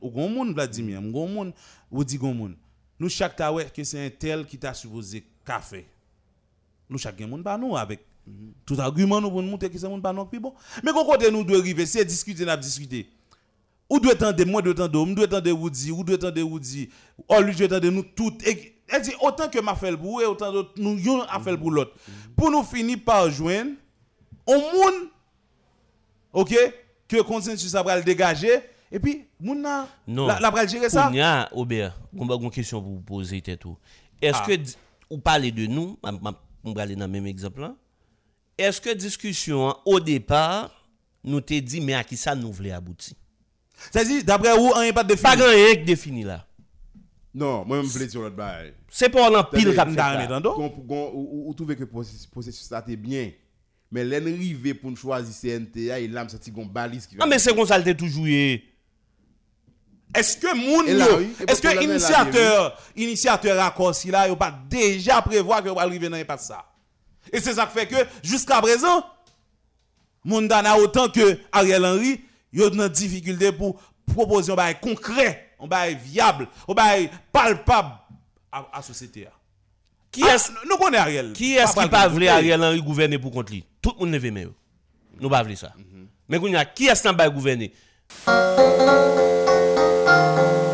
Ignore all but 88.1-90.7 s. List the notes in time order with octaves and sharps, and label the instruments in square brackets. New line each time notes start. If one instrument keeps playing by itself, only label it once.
[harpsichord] F#3 A#3
F2 C4
C4
F2 C#4
F2
F2 F#4
F2 D#4
D#3 F4
F2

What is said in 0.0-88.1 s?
Ou gon moun Vladimir ou gon moun. Ou dit gon moun nous chaque ta ouais que c'est un tel qui t'a supposé café nous chaque moun pas nous avec tout argument nous pour nous montrer que c'est moun pas nous plus bon. Mais quand côté nous doit arriver c'est discuter n'a discuter ou doit attendre moi doit attendre ou doit attendre Woody ou doit Woody ou lui doit attendre nous toutes et elle dit autant que m'a fait pour et autant d'autres nous yon a fait pour l'autre pour nous finir par joindre au monde OK que consensus ça va le dégager et puis moun na Non. la, la le gérer ça Kounya, Aubert, on va une question pour vous poser tête tout. Est-ce Ah. que ou parlez de nous, on va aller dans le même exemple là. Est-ce que discussion hein, au départ nous t'ai dit mais à qui ça nous voulait aboutir? C'est-à-dire d'après vous un pas de Pas grand rien défini là. Non, moi même voulais dire l'autre bail. C'est pas en pile dit, fait dans ou trouver que le processus ça était bien. Mais l'arrivée pour nous choisir CNTA, il a senti gon balise qui va. Ah mais c'est comme ça toujours. Est-ce que moun est-ce que initiateur, initiateur accord si là, pas déjà prévoir que va arriver dans pas ça? Et c'est ça qui fait que jusqu'à présent, moun dan a autant que Ariel Henry, yo dans difficulté pour proposer un bail concret, un bail viable, un bail palpable à la société. Qui Ah, est-ce nous connaissons Ariel. qui est-ce qui pas voulu Ariel Henry gouverner pour contre lui? Tout le monde ne veut mais Nous pas voulu ça. Mais kounya, qui est-ce qui pas gouverner?